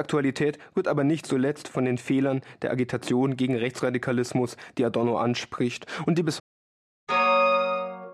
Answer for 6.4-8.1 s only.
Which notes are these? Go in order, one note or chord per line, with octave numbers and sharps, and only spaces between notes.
F#3 A#3 C#5 D#6